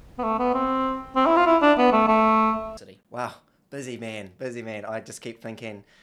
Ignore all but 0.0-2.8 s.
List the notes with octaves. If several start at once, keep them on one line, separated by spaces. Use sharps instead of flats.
B3
A3
B3
C4
C4
E4
F4
E4
D4
B3
A3
A3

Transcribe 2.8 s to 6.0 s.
city. Wow, busy man, busy man. I just keep thinking,